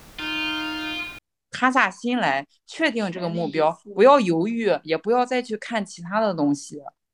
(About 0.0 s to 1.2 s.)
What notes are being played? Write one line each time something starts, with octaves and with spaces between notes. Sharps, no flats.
D#4 F4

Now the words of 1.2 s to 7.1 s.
塌下心来确定这个目标，不要犹豫，也不要再去看其他的东西。